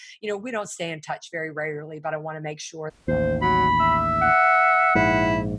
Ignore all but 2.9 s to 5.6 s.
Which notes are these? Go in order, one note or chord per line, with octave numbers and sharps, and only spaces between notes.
A1 D#2 C5
F#3 B5
E5
F#5
A#1 G#2 E4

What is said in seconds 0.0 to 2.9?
you know we don't stay in touch very regularly, but I want to make sure